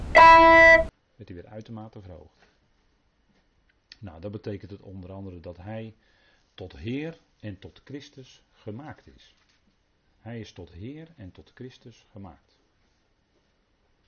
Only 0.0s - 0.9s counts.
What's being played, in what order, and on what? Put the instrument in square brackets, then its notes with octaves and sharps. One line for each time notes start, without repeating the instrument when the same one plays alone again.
[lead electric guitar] E5 B5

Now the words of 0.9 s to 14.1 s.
werd hij weer uitermate verhoogd. Nou, dat betekent het onder andere dat hij tot Heer en tot Christus gemaakt is. Hij is tot Heer en tot Christus gemaakt.